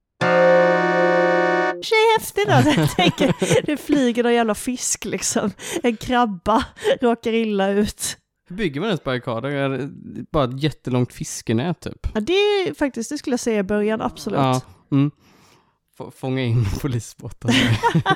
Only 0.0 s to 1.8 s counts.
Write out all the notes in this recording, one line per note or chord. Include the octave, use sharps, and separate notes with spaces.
F3 D#4 F#4 D5